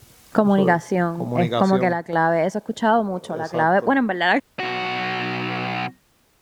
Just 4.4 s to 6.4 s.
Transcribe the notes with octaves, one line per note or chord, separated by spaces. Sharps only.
B1 F#4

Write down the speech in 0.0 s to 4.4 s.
Comunicación. Es como que la clave, eso he escuchado mucho, la clave, bueno, en verdad la